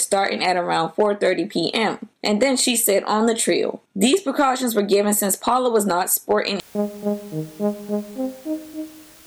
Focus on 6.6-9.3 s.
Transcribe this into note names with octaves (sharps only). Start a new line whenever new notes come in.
G#3
G#3
D#3
G#3
G#3
C4
D#4
D#4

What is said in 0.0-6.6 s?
starting at around 4:30 p.m. And then she said on the trail. These precautions were given since Paula was not sporting